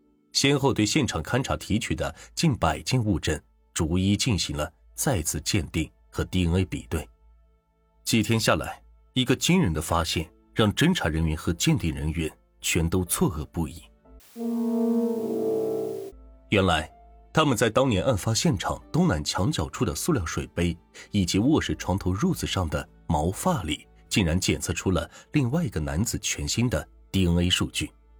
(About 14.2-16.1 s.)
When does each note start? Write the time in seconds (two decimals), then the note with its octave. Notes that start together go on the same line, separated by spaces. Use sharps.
14.37 A3 A#3
15.14 G#2 C#3 E4 G4 A4